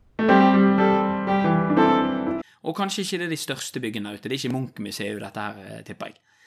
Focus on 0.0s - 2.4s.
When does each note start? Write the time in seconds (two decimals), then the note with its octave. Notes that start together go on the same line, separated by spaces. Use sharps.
0.19 A3
0.28 G3 C4 G4
0.54 G3
0.78 G3 A4
1.27 G3 G4
1.44 E3
1.70 D4
1.77 C4 E4 A4
2.27 E4